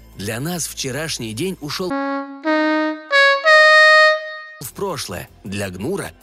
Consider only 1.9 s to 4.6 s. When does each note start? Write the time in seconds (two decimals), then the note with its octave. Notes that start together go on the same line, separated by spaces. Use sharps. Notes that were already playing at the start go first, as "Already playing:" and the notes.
Already playing: C#4
2.46 D#4
3.12 C#5
3.46 D#5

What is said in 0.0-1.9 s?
для нас вчерашний день ушел